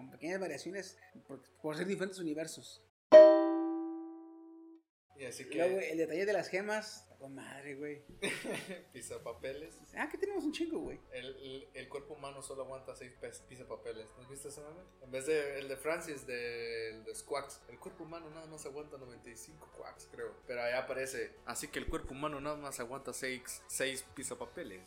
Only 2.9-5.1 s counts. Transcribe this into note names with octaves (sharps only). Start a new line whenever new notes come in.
E4 G4 D#5